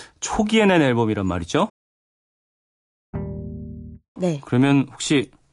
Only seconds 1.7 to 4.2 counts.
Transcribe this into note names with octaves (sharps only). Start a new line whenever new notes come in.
G#1 D#2 A#2 G3